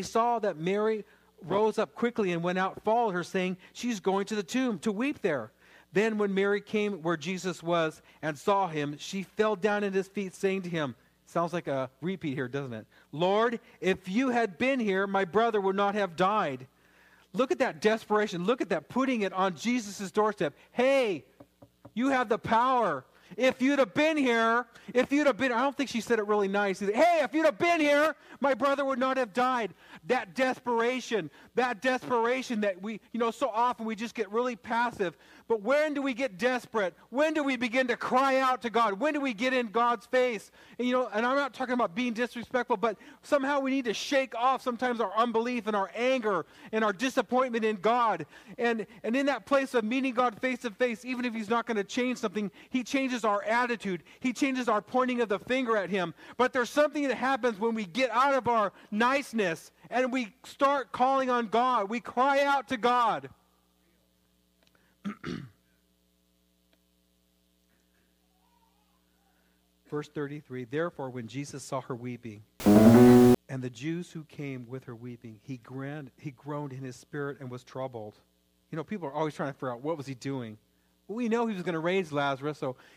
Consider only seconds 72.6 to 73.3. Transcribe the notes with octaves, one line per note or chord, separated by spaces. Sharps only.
G#2
A2
A#2
B2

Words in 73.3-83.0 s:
and the Jews who came with her weeping, he, groaned, he groaned in his spirit and was troubled. You know, people are always trying to figure out what was he doing. We know he was going to raise Lazarus, so